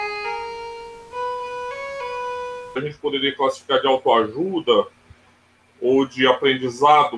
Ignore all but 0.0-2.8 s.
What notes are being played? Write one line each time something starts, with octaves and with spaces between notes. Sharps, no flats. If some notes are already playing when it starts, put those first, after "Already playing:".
Already playing: G#4
A#4
B4
B4
C#5
B4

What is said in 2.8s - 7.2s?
a gente poderia classificar de autoajuda ou de aprendizado